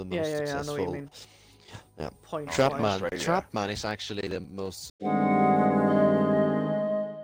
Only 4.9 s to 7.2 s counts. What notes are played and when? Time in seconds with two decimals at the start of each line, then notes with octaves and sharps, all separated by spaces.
5.02 G2 D#3 G#3 A3 C4 F#5
5.88 D#5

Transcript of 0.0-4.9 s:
the most Yeah, yeah, yeah. I know successful. what you mean. Yeah. Point. Trapman, Australia. Trapman is actually the most